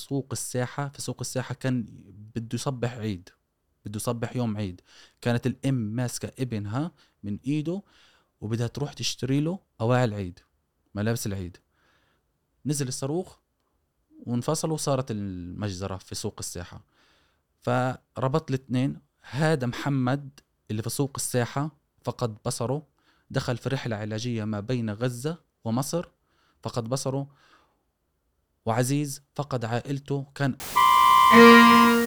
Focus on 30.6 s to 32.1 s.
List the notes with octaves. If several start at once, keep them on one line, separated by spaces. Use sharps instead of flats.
B5 C6 D6
A#3 A#4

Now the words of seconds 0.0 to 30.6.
سوق الساحة في سوق الساحة كان بده يصبح عيد بده يصبح يوم عيد. كانت الأم ماسكة ابنها من إيده وبدها تروح تشتري له أواعي العيد ملابس العيد. نزل الصاروخ وانفصلوا وصارت المجزرة في سوق الساحة. فربط الاثنين هذا محمد اللي في سوق الساحة فقد بصره دخل في رحلة علاجية ما بين غزة ومصر فقد بصره وعزيز فقد عائلته كان